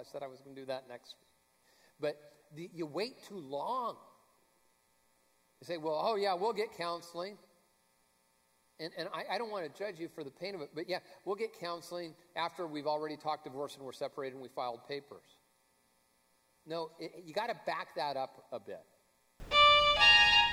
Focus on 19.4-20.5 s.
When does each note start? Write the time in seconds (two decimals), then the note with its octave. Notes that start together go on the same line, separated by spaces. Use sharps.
19.52 D5
19.98 G#5 A#5